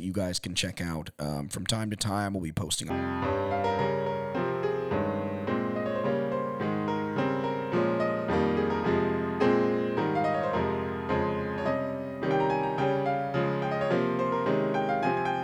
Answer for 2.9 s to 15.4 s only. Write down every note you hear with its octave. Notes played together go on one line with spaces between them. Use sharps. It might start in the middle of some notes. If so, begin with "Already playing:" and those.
Already playing: F2 C3 G3 G5
G2 G3 C#4
F5
A#4
C#3 G3 C#4 A#4
A#4
C3 F3 C4
G#4
G2 D#3 G#3 C#4
A#2 G#3 C4
D#5
C#5
C5
C#3 G3 A#3 C#5
C5
G#2 D#3 G#3
A#4
C#3 G3 C4
A#4
A#2 F3 G#3 C#4
D#5
F2 D#3 G3 A#3
G#4
A#4
F2 C3 F3 G#3 G#4
A#2 G#3 C4 G#4
G#2 D#3 G3 A#4
F5
D#5
C#5
C5
F2 C3 F3 G#3 A#4
F2 C#3 G#3 C5
C#5
C3 G3 C#4 D#5
C3 D#3 G3 C#4
G5
A#5
G#5
A#5
C#3 G3 C#4 G5
F5
C#3 F3 G#3
G5
D#5
C#5
C3 F3 A#3 C5
C5
A#4
C3 D#3 G#3 C#4
G5
F5
C3 F3 C4 G#5
G#5
G5